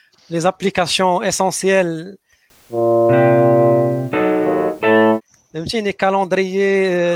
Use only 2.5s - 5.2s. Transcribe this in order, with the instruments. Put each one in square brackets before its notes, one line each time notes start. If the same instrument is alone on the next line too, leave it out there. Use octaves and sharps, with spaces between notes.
[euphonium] A#2
[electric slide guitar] C3 G4
F#3 D#4 A4
[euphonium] D#2
[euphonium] A2 [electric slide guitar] A4 E5 A5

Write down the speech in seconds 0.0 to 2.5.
les applications essentielles